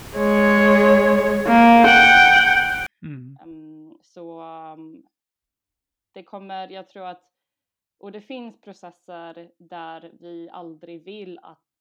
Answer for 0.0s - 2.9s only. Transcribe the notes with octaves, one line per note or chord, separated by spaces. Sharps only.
G#3 C#5
A#3
F#5 G5